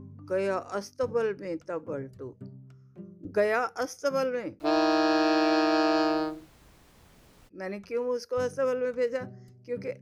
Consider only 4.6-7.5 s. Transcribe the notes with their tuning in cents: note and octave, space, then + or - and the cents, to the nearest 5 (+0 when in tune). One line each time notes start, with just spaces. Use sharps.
D#3 +0 E4 +0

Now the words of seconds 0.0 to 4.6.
गया अस्तबल में तब अल्टू। गया अस्तबल में?